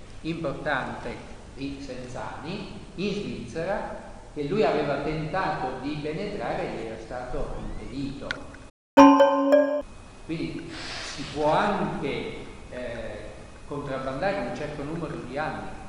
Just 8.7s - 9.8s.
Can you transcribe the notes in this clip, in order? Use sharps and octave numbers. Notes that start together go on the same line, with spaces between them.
C#4 C#5 A5 B5 C6
C#5
D5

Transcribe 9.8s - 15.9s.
Quindi si può anche eh, contrabbandare un certo numero di anni.